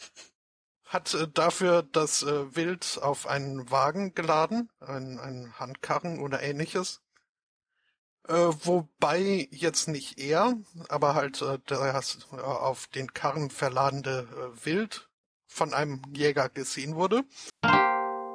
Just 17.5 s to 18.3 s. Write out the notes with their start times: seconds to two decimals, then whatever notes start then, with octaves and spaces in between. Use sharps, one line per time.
17.63 A#3
17.68 C5
17.73 G4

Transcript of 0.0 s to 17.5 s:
hat äh, dafür das Wild auf einen Wagen geladen, einen, einen Handkarren oder ähnliches. Äh, wobei jetzt nicht er, aber halt das auf den Karren verladene äh, Wild von einem Jäger gesehen wurde